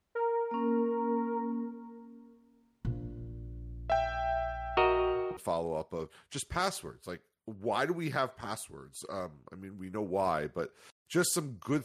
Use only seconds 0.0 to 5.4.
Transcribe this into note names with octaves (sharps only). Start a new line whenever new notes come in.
A#4
A#3 C#4
A#1
E5 G5
F#4 A#4 D#5